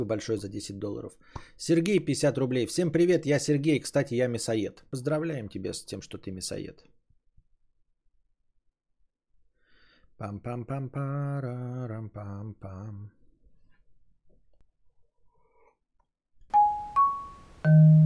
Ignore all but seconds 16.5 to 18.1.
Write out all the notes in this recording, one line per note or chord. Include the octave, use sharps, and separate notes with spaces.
G#5
C#6
D#3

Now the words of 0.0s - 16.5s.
большое за 10 долларов. Сергей 50 рублей. Всем привет, я Сергей. Кстати, я мясоед. Поздравляем тебя с тем, что ты мясоед. Пам-пам-пам-парам-пам-пам.